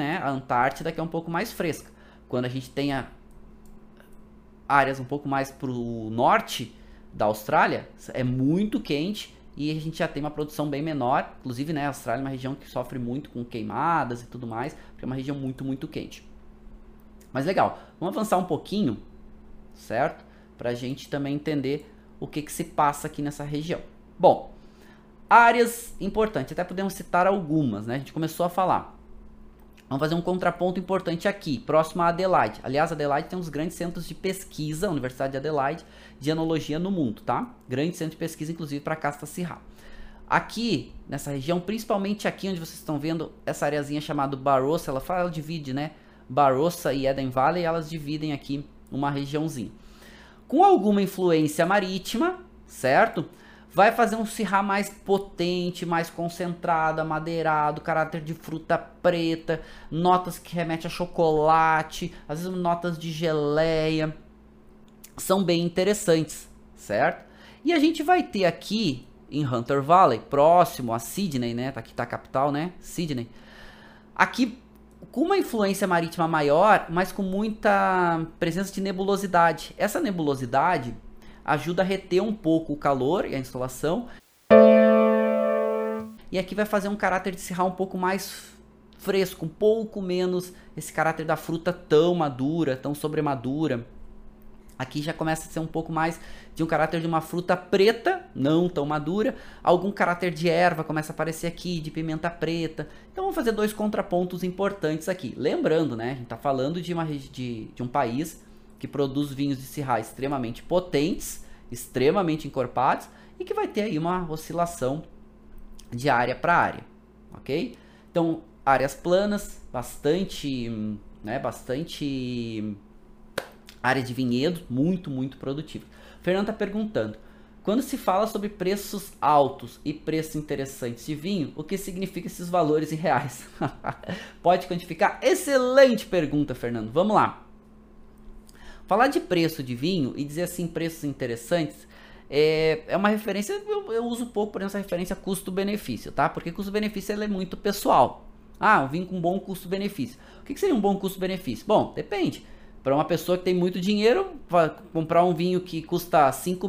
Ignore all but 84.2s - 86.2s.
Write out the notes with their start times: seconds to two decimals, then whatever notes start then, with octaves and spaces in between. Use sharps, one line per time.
84.51 A3 A4 C5 D5 E5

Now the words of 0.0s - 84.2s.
né? A Antártida que é um pouco mais fresca. Quando a gente tem a, áreas um pouco mais para o norte da Austrália, é muito quente e a gente já tem uma produção bem menor. Inclusive, né, a Austrália é uma região que sofre muito com queimadas e tudo mais, porque é uma região muito, muito quente. Mas legal, vamos avançar um pouquinho, certo? Para a gente também entender o que, que se passa aqui nessa região. Bom, áreas importantes, até podemos citar algumas, né? A gente começou a falar. Vamos fazer um contraponto importante aqui, próximo a Adelaide. Aliás, Adelaide tem uns grandes centros de pesquisa, a Universidade de Adelaide, de enologia no mundo, tá? Grande centro de pesquisa, inclusive, para casta Sirra. Aqui, nessa região, principalmente aqui onde vocês estão vendo essa areazinha chamada Barossa, ela fala, ela divide, né? Barossa e Eden Valley, elas dividem aqui uma regiãozinha. Com alguma influência marítima, certo? Vai fazer um cirrá mais potente, mais concentrado, amadeirado, caráter de fruta preta, notas que remetem a chocolate, às vezes notas de geleia. São bem interessantes, certo? E a gente vai ter aqui em Hunter Valley, próximo a Sydney, né? Tá aqui tá a capital, né? Sydney. Aqui com uma influência marítima maior, mas com muita presença de nebulosidade. Essa nebulosidade ajuda a reter um pouco o calor e a insolação,